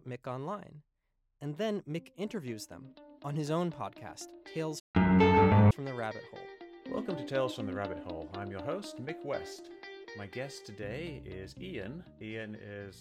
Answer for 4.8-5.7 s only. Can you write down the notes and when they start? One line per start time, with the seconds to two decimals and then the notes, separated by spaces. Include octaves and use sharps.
4.96 F#2
5.20 A4
5.37 G2
5.52 G#2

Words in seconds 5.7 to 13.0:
from the Rabbit Hole. Welcome to Tales from the Rabbit Hole. I'm your host, Mick West. My guest today is Ian. Ian is